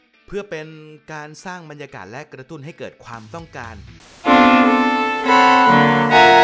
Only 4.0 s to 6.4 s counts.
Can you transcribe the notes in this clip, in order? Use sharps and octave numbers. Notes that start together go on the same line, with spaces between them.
B3 C4 D4 F4 A4
A4
C4 A4 C#5 F#5 B5 C6
D3 F#3 A#3
F4 A#4 E5 F#5 G#5 A#5